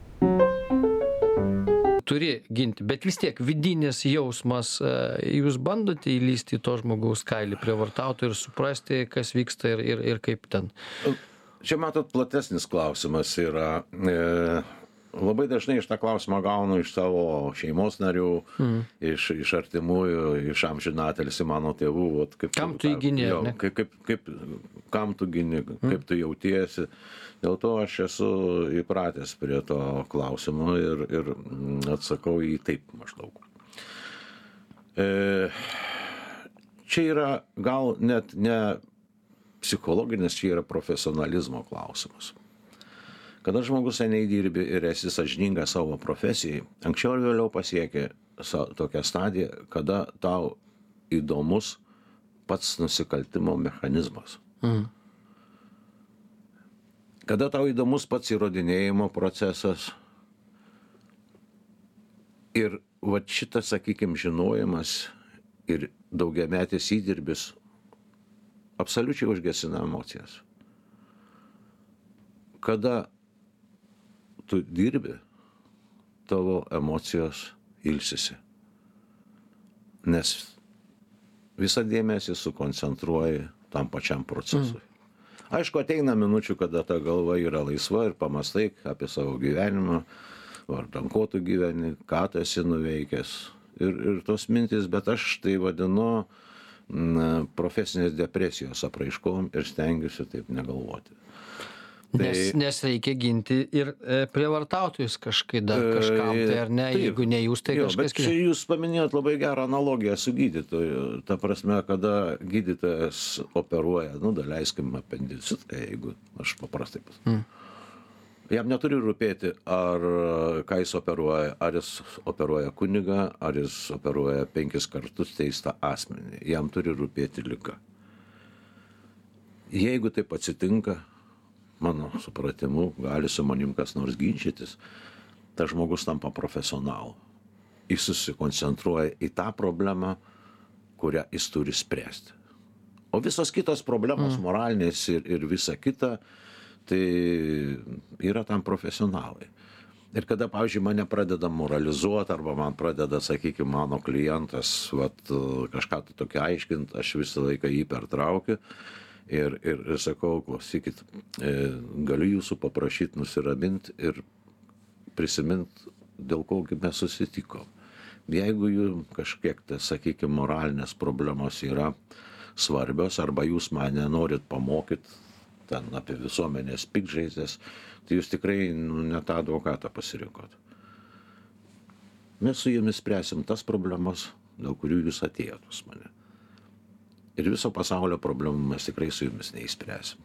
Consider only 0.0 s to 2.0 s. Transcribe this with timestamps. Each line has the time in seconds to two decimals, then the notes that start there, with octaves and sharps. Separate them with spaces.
0.22 F#3
0.39 C5
0.70 C4
0.83 A4
1.01 C#5
1.22 A4
1.37 G2
1.67 G#4
1.84 G4